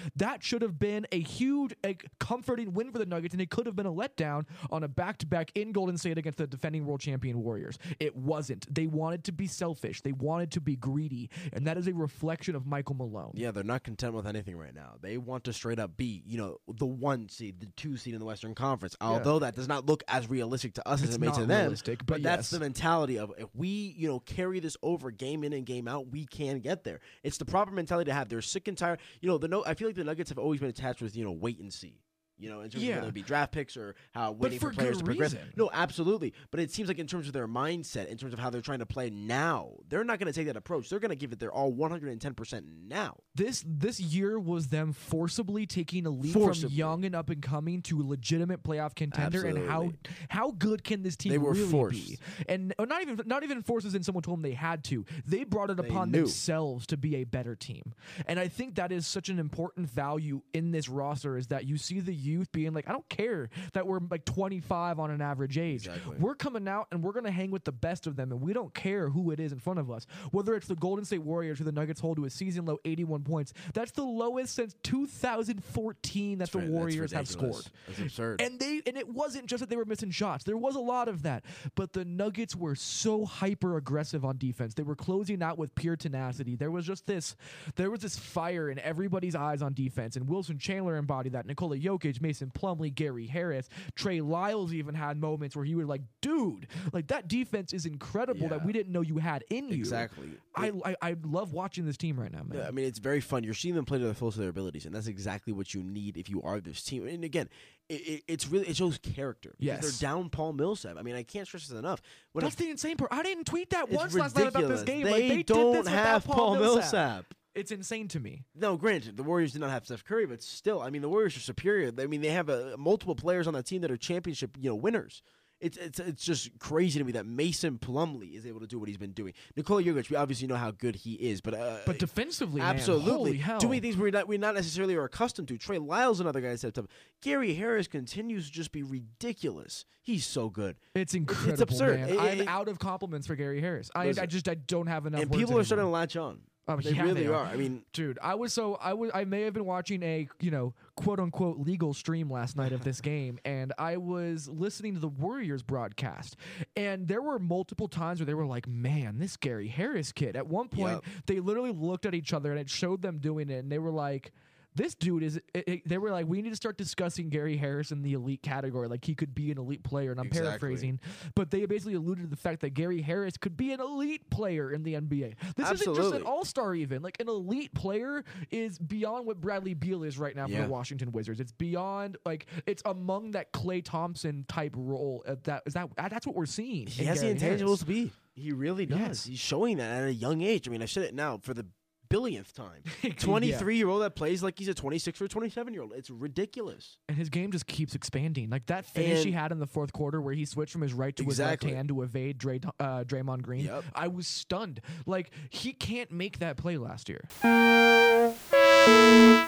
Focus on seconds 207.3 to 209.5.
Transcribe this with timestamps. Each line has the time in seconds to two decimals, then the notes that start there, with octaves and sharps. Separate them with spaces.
207.44 A#3 G5
208.53 E4 C#5
208.87 A#3 A4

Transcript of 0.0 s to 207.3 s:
that should have been a huge, a comforting win for the Nuggets, and it could have been a letdown on a back-to-back in Golden State against the defending world champion Warriors. It wasn't. They wanted to be selfish. They wanted to be greedy, and that is a reflection of Michael Malone. Yeah, they're not content with anything right now. They want to straight up be, you know, the one seed, the two seed in the Western Conference. Although that does not look as realistic to us It's as it may to them. but that's yes. the mentality of if we, you know, carry this over game in and game out, we can get there. It's the proper mentality to have. They're sick and tired. You know, the no. I feel like the Nuggets have always been attached with, you know, wait and see. You know, in terms Yeah. of whether it be draft picks or how waiting for for, players to progress. reason. No, absolutely. But it seems like in terms of their mindset, in terms of how they're trying to play now, they're not going to take that approach. They're going to give it their all 110% now. This this year was them forcibly taking a leap Forcibly. from young and up and coming to a legitimate playoff contender. And how how good can this team They were really forced. be? And uh, not even not even forces in someone told them they had to. They brought it upon knew. themselves to be a better team. And I think that is such an important value in this roster is that you see the youth being like, I don't care that we're like 25 on an average age. Exactly. We're coming out and we're going to hang with the best of them, and we don't care who it is in front of us. Whether it's the Golden State Warriors, who the Nuggets hold to a season low 81 points, that's the lowest since 2014 that the That's Warriors have scored. That's absurd. And they and it wasn't just that they were missing shots. There was a lot of that, but the Nuggets were so hyper aggressive on defense. They were closing out with pure tenacity. There was just this, there was this fire in everybody's eyes on defense. And Wilson Chandler embodied that. Nikola Jokic, Mason Plumlee, Gary Harris, Trey Lyles even had moments where he was like, "Dude, like that defense is incredible that we didn't know you had in you." Exactly. I, I I love watching this team right now, man. I mean, it's very fun. You're seeing them play to the fullest of their abilities, and that's exactly what you need if you are this team. And again, it, it, it's really it shows character. Yes. they're down Paul Millsap. I mean, I can't stress this enough. When That's a- the insane part. I didn't tweet that once last night about this game. They like, they don't did this without have Paul Millsap. It's insane to me. no, granted, the Warriors did not have Steph Curry, but still, I mean, the Warriors are superior. I mean, they have uh multiple players on that team that are championship, you know, winners. It's it's it's just crazy to me that Mason Plumlee is able to do what he's been doing. Nikola Jokic, we obviously know how good he is, but uh, But defensively, man, absolutely, hell. doing things we're not we not necessarily are accustomed to. Trey Lyles, another guy that stepped up. Gary Harris continues to just be ridiculous. He's so good. It's incredible, It's absurd. man. It- I'm it- out of compliments for Gary Harris. I, I just I don't have enough. and words people are starting to latch on. Oh, They yeah, really they are. I mean, Dude, I was so I was I may have been watching a you know quote unquote legal stream last night of this game, and I was listening to the Warriors broadcast, and there were multiple times where they were like, "Man, this Gary Harris kid." At one point, Yep. they literally looked at each other and it showed them doing it, and they were like. This dude is. It, it- they were like, we need to start discussing Gary Harris in the elite category. Like he could be an elite player, and I'm Exactly. paraphrasing, but they basically alluded to the fact that Gary Harris could be an elite player in the NBA. This isn't just an all star, even like an elite player is beyond what Bradley Beal is right now for Yeah. the Washington Wizards. It's beyond like it's among that Klay Thompson type role. That is that uh, that's what we're seeing. he has the intangibles Harris. to be. He really does. Yes. He's showing that at a young age. I mean, I said it now for the billionth time. 23 year old that plays like he's a 26 or 27 year old. It's ridiculous. and his game just keeps expanding. Like that finish And- he had in the fourth quarter, where he switched from his right to Exactly. his left hand to evade Dray, uh, Draymond Green. Yep. I was stunned. Like he can't make that play last year.